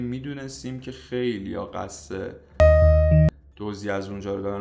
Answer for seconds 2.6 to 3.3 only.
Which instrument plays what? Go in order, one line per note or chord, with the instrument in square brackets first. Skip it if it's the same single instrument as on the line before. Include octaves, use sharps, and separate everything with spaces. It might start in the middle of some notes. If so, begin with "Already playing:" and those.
Already playing: [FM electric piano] D#2 [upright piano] D#5
[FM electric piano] D#2
D#3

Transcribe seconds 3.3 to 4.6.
دوزی از اونجا رو دارن.